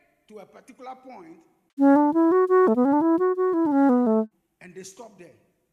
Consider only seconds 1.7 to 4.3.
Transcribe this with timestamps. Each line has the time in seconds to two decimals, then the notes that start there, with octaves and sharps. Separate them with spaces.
1.79 C#4
1.96 D4
2.14 E4
2.32 F#4
2.49 F#4
2.68 A3
2.76 B3
2.85 C#4
2.93 D4
3.01 E4
3.19 F#4
3.36 F#4
3.54 E4
3.66 D4
3.72 C#4
3.89 B3
4.07 A3